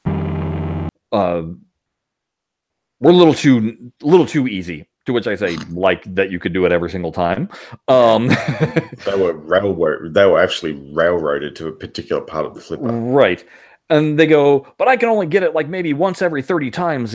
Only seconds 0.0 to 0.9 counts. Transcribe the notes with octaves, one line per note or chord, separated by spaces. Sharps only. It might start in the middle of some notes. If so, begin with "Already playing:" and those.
F2 D#3 G3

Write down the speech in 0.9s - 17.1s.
uh, were a little too a little too easy." To which I say, like that you could do it every single time. Um, They were railroad. They were actually railroaded to a particular part of the flipper. right, and they go, "But I can only get it like maybe once every thirty times